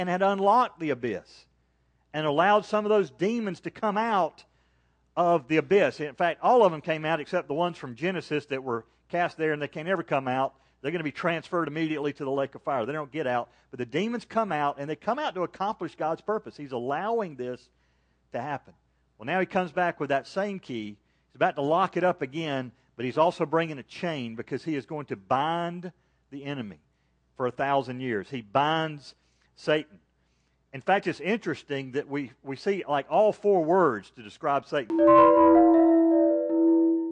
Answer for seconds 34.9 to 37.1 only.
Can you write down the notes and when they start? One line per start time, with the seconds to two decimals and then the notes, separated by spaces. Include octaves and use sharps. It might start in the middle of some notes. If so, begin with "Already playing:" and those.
Already playing: E4
34.99 D5
35.07 C6
35.18 B4 B5
35.36 E4
35.55 E4 F5
35.74 E4 E5
35.93 E4
36.11 D5
36.30 B4
36.50 E4
36.68 E4
36.87 E4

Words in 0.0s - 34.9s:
and had unlocked the abyss and allowed some of those demons to come out of the abyss. In fact, all of them came out except the ones from Genesis that were cast there and they can never come out. They're going to be transferred immediately to the lake of fire. They don't get out. But the demons come out and they come out to accomplish God's purpose. He's allowing this to happen. Well, now he comes back with that same key He's about to lock it up again, but he's also bringing a chain because he is going to bind the enemy for a thousand years. He binds Satan. In fact, it's interesting that we, we see like all four words to describe Satan.